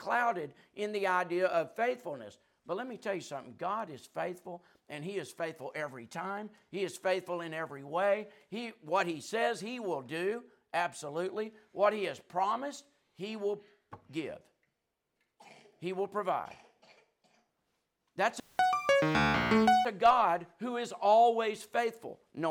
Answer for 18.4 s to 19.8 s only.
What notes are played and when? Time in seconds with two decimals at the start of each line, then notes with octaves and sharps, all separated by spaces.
18.59 F#5
18.73 D6
18.89 C#5
19.02 D#3
19.15 D2
19.34 A#1
19.51 A3
19.67 F#5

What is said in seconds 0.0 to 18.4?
clouded in the idea of faithfulness. But let me tell you something God is faithful, and He is faithful every time. He is faithful in every way. He, what He says, He will do, absolutely. What He has promised, He will give, He will provide. That's